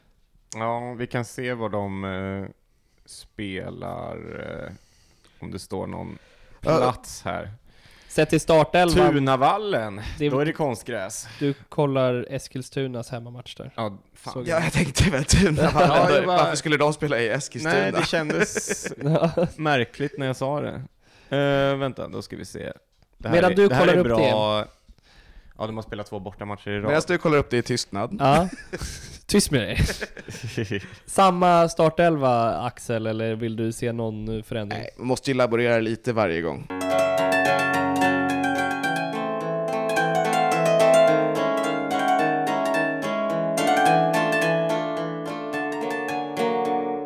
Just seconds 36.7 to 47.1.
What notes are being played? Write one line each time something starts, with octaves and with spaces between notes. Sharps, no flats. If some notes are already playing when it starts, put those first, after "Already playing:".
Already playing: F#2
E5
C#3 F#3
E5
F#2 A#5
A5
C#3 F#3 G#5
A5
F#2 A#5
A#5
C#3 F#3 A5
F#2 G#5
G5
C#3 F#3 G5
G#5
E3 G5
G#5
A3 C4
E3
A3 C4
G#5
E3 G5
F#5
A3 C4
F5
E3 E5
D#5
A3 C4 E5
F5
D#3
G#3 C#4 E4
E5
D#3 F5
G#3 C#4 E4 F#5
G5
F#5
D#3 A5
G#3 C#4 E4 A#5
A#5
D#3 A5
G#3 C#4 E4
E3
A3 D4 F4 F5
F#5
G5
E3 G#5
A3 D4 F4 A5
A5
E3 G#5
A3 D4 F4
E3
A3 D4 F4
D3 A5
A#5
F#3 A#3
A5
D3 G#5
F#3 A#3
D3